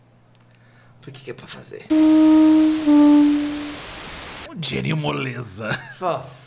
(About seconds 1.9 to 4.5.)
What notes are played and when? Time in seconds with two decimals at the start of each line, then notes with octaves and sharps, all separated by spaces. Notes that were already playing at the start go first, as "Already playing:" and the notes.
Already playing: D#4
2.85 D4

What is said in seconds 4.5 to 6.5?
Um dinheirinho moleza. Ó,